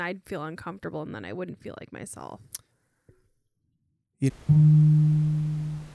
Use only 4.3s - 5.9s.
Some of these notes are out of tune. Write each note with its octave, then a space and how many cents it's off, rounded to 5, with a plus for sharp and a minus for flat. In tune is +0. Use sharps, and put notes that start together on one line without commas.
D#3 -35